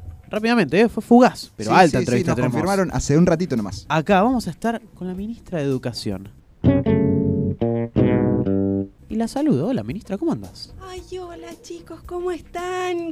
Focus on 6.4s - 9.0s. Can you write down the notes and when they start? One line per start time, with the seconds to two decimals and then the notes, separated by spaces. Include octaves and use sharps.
6.64 B1 F#2 C3 C#4
6.86 G1 F#2 C#3 A3
7.61 A#2
7.96 C2 G#2 B2
8.46 G2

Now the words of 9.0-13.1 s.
Y la saludo. Hola, ministra, ¿cómo andas? Ay, hola chicos, ¿cómo están?